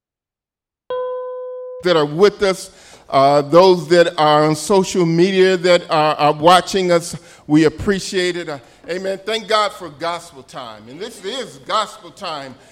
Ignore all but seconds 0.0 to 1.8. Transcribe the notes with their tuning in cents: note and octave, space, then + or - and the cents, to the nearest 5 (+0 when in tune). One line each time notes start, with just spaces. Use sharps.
B4 +35